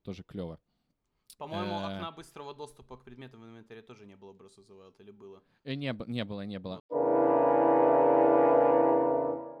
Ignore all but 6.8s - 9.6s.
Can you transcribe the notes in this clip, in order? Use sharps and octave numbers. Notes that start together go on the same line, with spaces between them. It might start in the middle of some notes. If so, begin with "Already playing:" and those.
E2 C#3 D4 E4 A#4 B4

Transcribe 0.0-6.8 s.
тоже клево. По-моему, Э. окна быстрого доступа к предметам в инвентаре тоже не было Breath of the Wild, или было? Э, Не, не было, не было.